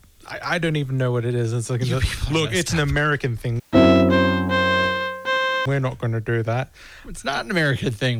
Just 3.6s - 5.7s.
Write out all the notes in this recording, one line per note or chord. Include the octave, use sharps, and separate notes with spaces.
F#2 F#3 C4 E4 E5
C5
C5
C5